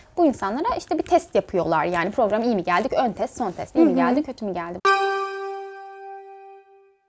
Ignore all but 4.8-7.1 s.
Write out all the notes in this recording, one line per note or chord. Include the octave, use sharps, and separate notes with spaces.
G4 G5 D#7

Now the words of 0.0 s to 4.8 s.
bu insanlara işte bir test yapıyorlar. Yani program iyi mi geldik? Ön test, son test. iyi mi geldi, kötü mü geldi?